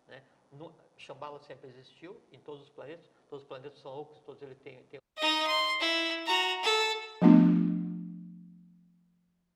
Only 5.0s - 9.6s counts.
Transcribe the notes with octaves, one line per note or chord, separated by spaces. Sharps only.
D#4 D#5
C6
E4
F#4 A#5
A4
F3 A3 B3 D4 F4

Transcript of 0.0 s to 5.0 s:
Né? No, sempre existiu em todos os planetas, todos os planetas são ocos, todos eles têm, têm